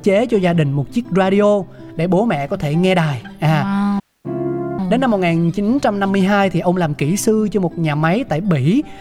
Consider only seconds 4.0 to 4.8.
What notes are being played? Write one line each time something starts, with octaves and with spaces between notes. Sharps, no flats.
C#2 C#3 F3 C4 E4 F4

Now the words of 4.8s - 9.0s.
Đến năm 1952 thì ông làm kỹ sư cho một nhà máy tại Bỉ